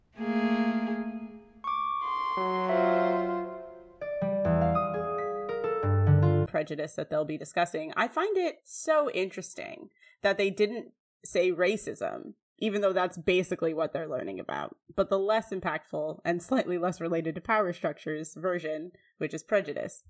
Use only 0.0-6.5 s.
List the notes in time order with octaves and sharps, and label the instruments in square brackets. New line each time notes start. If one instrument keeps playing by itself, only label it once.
[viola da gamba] A3 A#3 G#4
[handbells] C#6 D6
[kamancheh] C6
[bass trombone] F#3
[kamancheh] F4 C5 [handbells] E5
[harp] D5
G3
E2
F5
D#6
G#4
B6
A#4
A4
G2
D3
F4